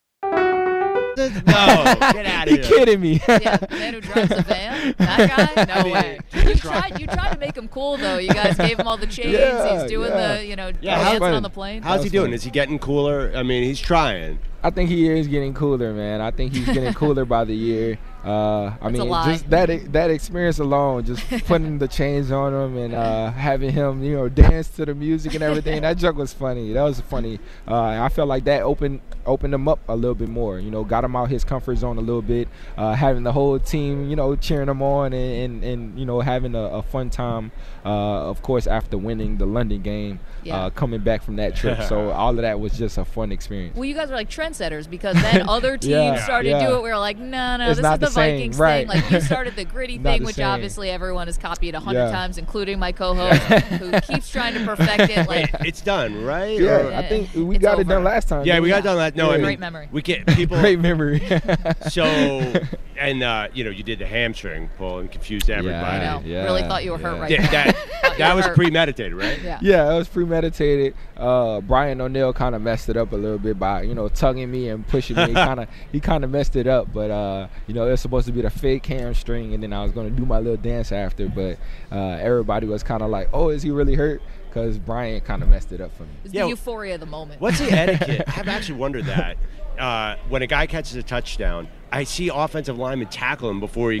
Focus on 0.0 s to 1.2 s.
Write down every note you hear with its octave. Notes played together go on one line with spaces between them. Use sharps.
G4
E4
F#4
F#4
F#4
G4
B4